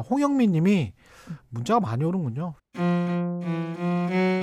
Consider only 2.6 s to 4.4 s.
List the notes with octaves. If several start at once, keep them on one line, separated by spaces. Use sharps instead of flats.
F3
E3
F3
F#3